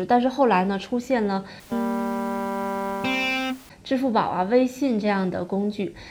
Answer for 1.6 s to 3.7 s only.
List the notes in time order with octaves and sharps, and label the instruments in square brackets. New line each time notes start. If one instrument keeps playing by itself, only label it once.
[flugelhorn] G3 [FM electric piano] A#3
[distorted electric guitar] C4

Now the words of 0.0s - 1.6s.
但是后来呢，出现了